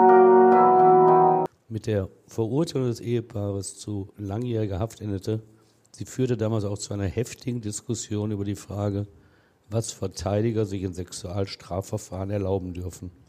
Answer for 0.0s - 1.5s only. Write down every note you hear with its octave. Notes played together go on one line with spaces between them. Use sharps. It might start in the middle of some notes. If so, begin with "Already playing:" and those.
Already playing: A#2 F#3 F#4
A#3 A#4
B2 E3 F#3 E4
E3 E4
D#3 D#4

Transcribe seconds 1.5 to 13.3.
mit der Verurteilung des Ehepaares zu langjähriger Haft endete, sie führte damals auch zu einer heftigen Diskussion über die Frage, was Verteidiger sich in Sexualstrafverfahren erlauben dürfen